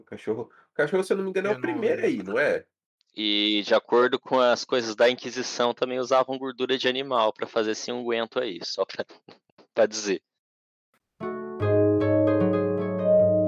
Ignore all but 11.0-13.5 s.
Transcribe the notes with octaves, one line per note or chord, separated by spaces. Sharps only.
A3 F#4 A4
G#2 G#4 C5
G#2 A4 C#5
G#4 C5
F#3
G#4 C5
A3 A4 C#5
C5 D#5
G#2